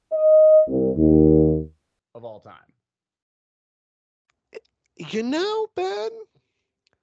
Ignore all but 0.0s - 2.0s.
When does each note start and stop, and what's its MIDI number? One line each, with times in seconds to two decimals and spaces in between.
0.12 0.60 75
0.67 0.89 36
0.96 1.57 39